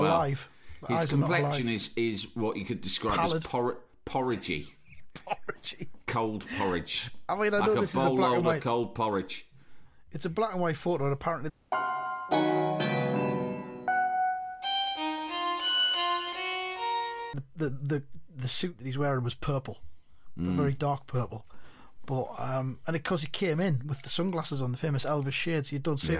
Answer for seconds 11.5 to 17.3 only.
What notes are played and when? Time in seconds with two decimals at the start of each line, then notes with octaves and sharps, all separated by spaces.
11.72 F#5 C6 F6
12.31 D#3 F#3 D#4 F#5 G#5 B5 C#6
12.80 C#2 B2 F#3 B4 G5 A5
13.13 G2 E7
13.88 F#5
14.63 G5
14.98 D#4
15.29 F4
15.62 F#6
15.97 F4
16.35 F#4
16.78 A#4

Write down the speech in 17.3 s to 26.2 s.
the the, the, the suit that he's wearing was purple, a Mm. very dark purple. But um, and because he came in with the sunglasses on, the famous Elvis shades, you don't see Yeah.